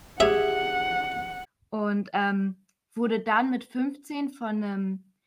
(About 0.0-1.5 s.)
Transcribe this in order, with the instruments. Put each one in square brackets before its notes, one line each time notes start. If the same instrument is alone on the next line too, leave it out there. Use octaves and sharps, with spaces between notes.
[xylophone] G4 G#4 G#6 [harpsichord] E5 [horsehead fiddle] F#5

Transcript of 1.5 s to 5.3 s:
und ähm, wurde dann mit 15 von einem